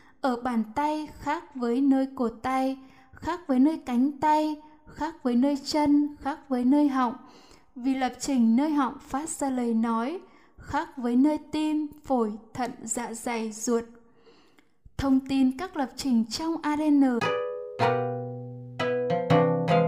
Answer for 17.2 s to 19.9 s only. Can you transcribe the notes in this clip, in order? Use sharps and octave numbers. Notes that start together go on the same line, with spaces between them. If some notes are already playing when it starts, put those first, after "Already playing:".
G#4 B4 D5
B2 F4 G4 A#4 B4 F#5
B3 E4 B4
F3
C3 E3 F3 D4 F#4
E3 F3 G#3 F5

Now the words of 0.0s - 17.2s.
ở bàn tay khác với nơi cổ tay, khác với nơi cánh tay, khác với nơi chân, khác với nơi họng. Vì lập trình nơi họng phát ra lời nói, khác với nơi tim, phổi, thận, dạ dày, ruột. Thông tin các lập trình trong ADN